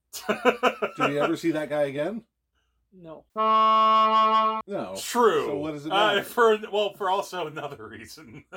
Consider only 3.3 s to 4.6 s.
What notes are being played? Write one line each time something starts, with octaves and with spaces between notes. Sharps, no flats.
A3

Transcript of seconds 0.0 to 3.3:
Do do you ever see that guy again No.